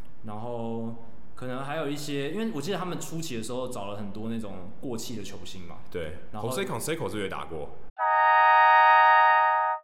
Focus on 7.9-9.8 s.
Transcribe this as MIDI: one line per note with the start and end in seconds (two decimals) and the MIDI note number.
8.00 9.74 75
8.00 9.74 78
8.00 9.74 80
8.00 9.74 82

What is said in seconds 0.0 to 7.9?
然后可能还有一些，因为我记得他们初期的时候找了很多那种过气的球星嘛。对。然后 Canseco 是不是也打过？